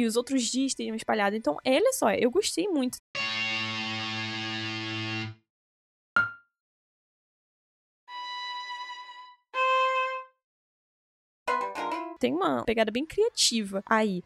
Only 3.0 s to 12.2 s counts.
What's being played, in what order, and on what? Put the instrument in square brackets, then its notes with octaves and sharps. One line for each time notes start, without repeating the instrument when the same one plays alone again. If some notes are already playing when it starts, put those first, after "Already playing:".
[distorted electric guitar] A2 C#5
[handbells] F6
[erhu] B5
C5
[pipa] B3 B4 E5 C6
G3
D3 G#3 F4 A#4
E4 F4